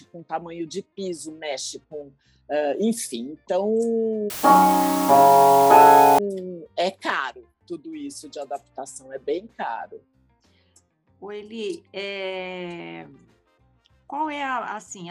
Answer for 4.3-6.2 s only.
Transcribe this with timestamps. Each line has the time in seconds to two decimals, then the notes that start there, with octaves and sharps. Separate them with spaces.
4.43 D#3 F#3 C#4 D#5
5.09 C#3
5.70 A4 D#5 F#5 G#5